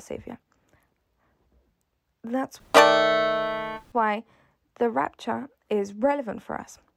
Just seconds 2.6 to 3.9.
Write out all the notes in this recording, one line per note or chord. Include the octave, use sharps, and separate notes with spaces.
D#3 A3 D5 A5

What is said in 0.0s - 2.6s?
Savior. That's